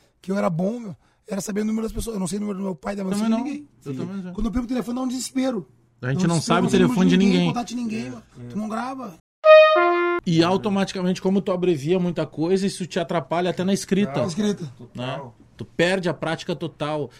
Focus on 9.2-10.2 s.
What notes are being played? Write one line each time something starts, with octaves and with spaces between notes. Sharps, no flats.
D#5
F4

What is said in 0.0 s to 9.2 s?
que eu era bom, meu? Era saber o número das pessoas. Eu não sei o número do meu pai, da minha mãe, não. ninguém. Eu também não. Quando eu pego o telefone, dá um desespero. A gente não desespero, sabe o telefone de ninguém. contato de ninguém, mano. Tu não grava.